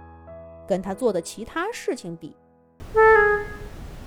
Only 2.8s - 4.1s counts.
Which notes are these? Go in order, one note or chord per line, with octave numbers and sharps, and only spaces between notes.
A4
G#4